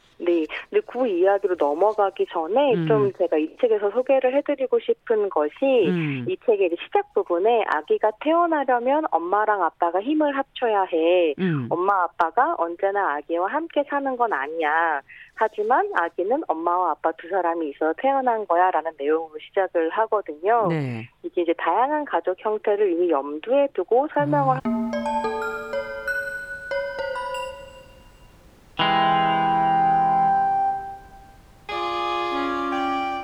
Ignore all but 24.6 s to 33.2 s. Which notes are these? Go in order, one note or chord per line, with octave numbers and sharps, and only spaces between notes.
A#3
D5
A5
A4
F6
C#5
F#6
C#5
C5
B5
F7
C3 E3 G#3 G5
F4 G#4 D5
C#4
D5 G5